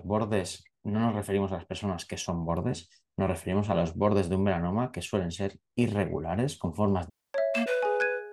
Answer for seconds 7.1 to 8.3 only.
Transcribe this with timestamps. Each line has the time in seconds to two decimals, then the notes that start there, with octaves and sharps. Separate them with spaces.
7.34 C#5 E5
7.55 A#3 E7
7.67 B4
7.82 G#4 G#5
8.00 F#6 G#6 D#7